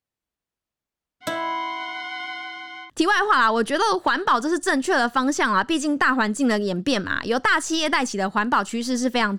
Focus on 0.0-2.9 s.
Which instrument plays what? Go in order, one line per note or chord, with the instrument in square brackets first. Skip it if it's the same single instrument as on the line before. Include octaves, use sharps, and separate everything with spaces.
[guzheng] E4 [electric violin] F#5 C6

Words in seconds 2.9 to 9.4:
题外话啦，我觉得环保这是正确的方向啊，毕竟大环境的演变嘛，由大企业带起的环保趋势是非常。